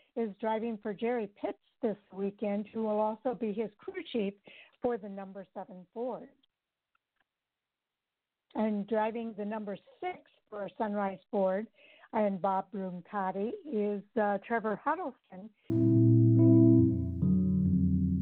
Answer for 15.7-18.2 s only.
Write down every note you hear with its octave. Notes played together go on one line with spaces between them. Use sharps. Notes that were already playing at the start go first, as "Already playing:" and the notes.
Already playing: A#2 G3 C4 E4
A#2
G3 C4 E4
F2
D3 F#3
F2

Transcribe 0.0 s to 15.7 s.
is driving for Jerry Pitts this weekend, who will also be his crew chief for the number seven Ford. And driving the number six for Sunrise Ford and Bob Bruncati is uh, Trevor Huddleston.